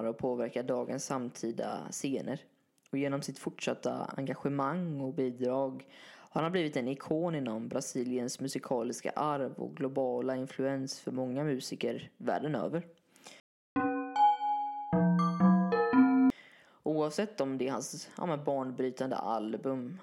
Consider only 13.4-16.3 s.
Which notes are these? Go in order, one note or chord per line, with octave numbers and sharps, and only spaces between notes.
C#4
G#5
F3
D6
F#3
A#4
C4